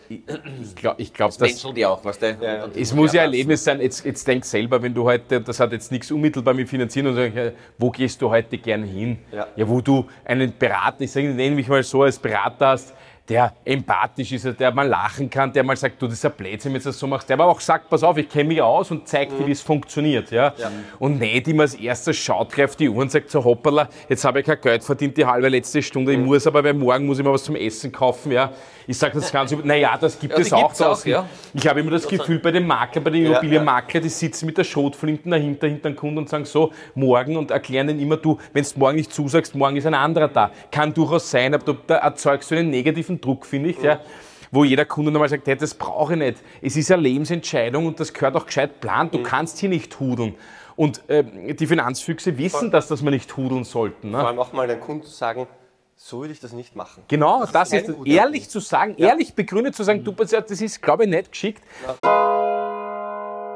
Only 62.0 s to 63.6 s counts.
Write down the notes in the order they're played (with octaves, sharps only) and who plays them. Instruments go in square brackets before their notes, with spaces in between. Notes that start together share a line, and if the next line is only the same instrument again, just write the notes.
[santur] G#3 B4 F5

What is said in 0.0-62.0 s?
Ich glaube, ich glaub, das menschelt ja auch, was der. Ja, es muss ja ein Erlebnis sein. Jetzt, jetzt denk selber, wenn du heute, das hat jetzt nichts unmittelbar mit Finanzieren und sagen, wo gehst du heute gerne hin? Ja. ja, wo du einen Berater, ich nenne mich mal so als Berater hast, der empathisch ist, der mal lachen kann, der mal sagt, du, das ist ein Blödsinn, wenn du das so machst, der aber auch sagt, pass auf, ich kenne mich aus und zeigt mhm. dir, wie es funktioniert. Ja? ja? Und nicht immer als erstes schaut, greift die Uhr und sagt so, hoppala, jetzt habe ich kein Geld verdient, die halbe letzte Stunde, mhm. ich muss aber, weil morgen muss ich mal was zum Essen kaufen. Ja? Ich sage das ganz, naja, das gibt ja, es auch draußen. Ja. Ich habe immer das Gefühl, bei den Makler, bei den Immobilienmakler, die sitzen mit der Schrotflinten dahinter, hinter dem Kunden und sagen so, morgen und erklären ihnen immer, du, wenn du morgen nicht zusagst, morgen ist ein anderer da. Kann durchaus sein, aber da erzeugst du einen negativen Druck, finde ich. Ja wo jeder Kunde nochmal sagt, hey, das brauche ich nicht. Es ist eine Lebensentscheidung und das gehört auch gescheit plant. Du mhm. kannst hier nicht hudeln. Und äh, die Finanzfüchse wissen das, dass man nicht hudeln sollten. Ne? Vor allem auch mal den Kunden sagen, so würde ich das nicht machen. Genau, das, das ist, ist ehrlich zu sagen, ja. ehrlich begründet zu sagen, mhm. du, das ist, glaube ich, nicht geschickt, ja.